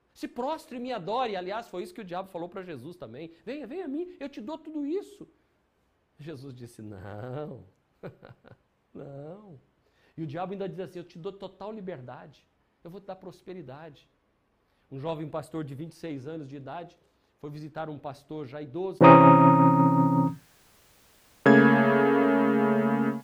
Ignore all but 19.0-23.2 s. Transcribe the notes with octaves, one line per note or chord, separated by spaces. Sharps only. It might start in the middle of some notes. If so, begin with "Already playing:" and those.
C3 E3 C4 C#4 A#5 D#6
C#3 A3 A#3 G#6